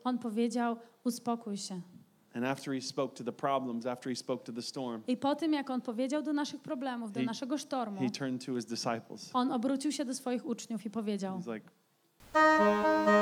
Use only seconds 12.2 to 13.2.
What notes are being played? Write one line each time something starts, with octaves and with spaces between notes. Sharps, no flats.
D#4 D#5
G#3
D#4
G#3 D#5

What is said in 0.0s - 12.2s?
On powiedział, uspokój się. And after He spoke to the problems, after He spoke to the storm, I po tym, jak on powiedział do naszych problemów, do He- naszego sztormu, He turned to His disciples. on obrócił się do swoich uczniów i powiedział, He's like,